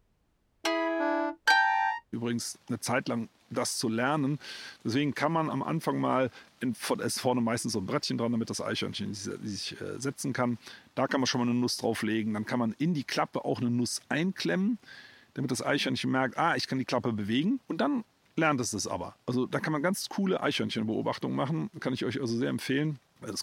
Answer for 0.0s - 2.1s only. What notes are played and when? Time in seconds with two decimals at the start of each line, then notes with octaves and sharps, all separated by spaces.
0.65 E4 G#4 B5
0.99 D4
1.47 G5 A5 A#5 G6